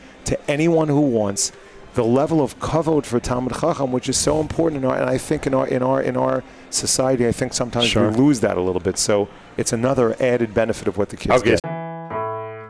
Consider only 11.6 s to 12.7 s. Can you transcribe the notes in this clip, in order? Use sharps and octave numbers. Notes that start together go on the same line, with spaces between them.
E3
A2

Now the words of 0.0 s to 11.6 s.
to anyone who wants. The level of kavod for Talmud Chacham, which is so important in our, and I think in our in our in our society, I think sometimes Sure. we lose that a little bit. So it's another added benefit of what the kids Okay, get.